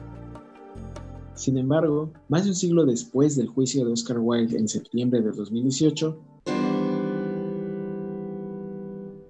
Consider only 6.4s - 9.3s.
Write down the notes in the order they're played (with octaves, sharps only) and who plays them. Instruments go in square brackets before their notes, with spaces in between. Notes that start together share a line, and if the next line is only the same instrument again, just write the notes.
[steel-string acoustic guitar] D#3 E3 G3 B3 D4 C5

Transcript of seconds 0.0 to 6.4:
Sin embargo, más de un siglo después del juicio de Oscar Wilde en septiembre de 2018,